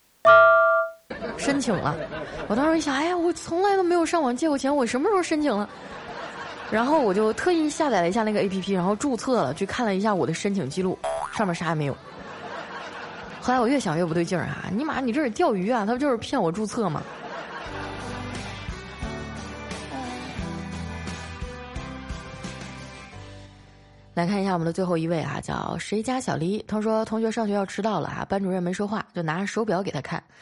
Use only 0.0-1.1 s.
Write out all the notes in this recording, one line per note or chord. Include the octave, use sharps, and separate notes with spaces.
E5 D6 F6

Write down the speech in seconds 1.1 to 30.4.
申请了。我当时一想，哎呀，我从来都没有上网借过钱，我什么时候申请了？然后我就特意下载了一下那个 A P P，然后注册了，去看了一下我的申请记录，上面啥也没有。后来我越想越不对劲儿啊，尼玛，你这是钓鱼啊？他不就是骗我注册吗？来看一下我们的最后一位啊，叫谁家小黎。他说同学上学要迟到了啊，班主任没说话，就拿着手表给他看。